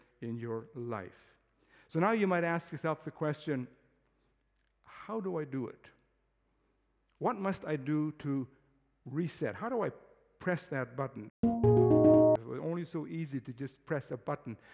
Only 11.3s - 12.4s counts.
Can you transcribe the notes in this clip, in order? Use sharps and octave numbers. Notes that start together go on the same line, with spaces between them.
A#3
A#2 G#4
F#4
A#3
D#4
A#2 D#4
D#4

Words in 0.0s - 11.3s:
in your life. So now you might ask yourself the question how do I do it? What must I do to reset? How do I press that button?